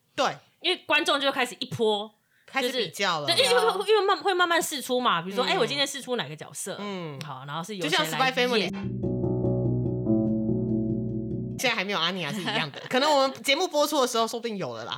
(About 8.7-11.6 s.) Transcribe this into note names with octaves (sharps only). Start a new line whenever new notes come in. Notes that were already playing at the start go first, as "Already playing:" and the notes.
Already playing: G3
B1
B1
B1
B1
B1
B1
A2
A2
B1
A2
B1
A2
B1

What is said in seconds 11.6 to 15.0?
现在还没有阿尼亚是一样的， 可能我们节目播出的时候说不定有了啦。